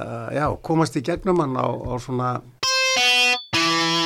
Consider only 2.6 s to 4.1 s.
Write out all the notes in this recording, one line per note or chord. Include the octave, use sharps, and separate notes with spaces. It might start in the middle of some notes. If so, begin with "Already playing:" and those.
C5
B3
E3